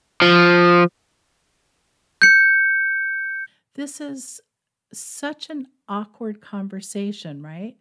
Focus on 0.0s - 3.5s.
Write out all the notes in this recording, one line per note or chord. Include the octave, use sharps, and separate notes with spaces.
F3
G6 C#7